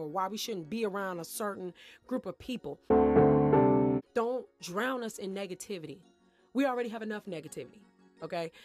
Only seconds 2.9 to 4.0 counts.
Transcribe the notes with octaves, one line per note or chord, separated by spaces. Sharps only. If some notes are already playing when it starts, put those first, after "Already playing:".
Already playing: D2 D3 A3 C4
D2 D3 A3 C4
C3 G3 D4 A4